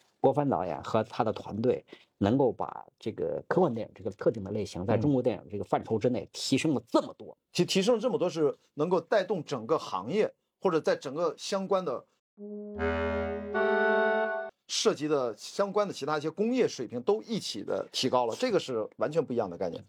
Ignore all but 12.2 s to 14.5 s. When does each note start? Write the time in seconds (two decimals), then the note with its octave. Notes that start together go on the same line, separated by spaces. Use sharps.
12.40 G#3
12.77 E2
13.54 A3 G4 F#5